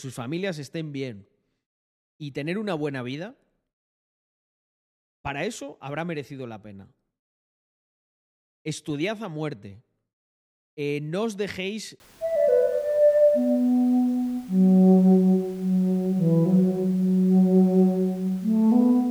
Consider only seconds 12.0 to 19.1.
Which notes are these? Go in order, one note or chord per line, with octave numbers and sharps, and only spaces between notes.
E5
D5
B4
D5
B3
F#3
F#3
E3
F#3
F#3
A3
B3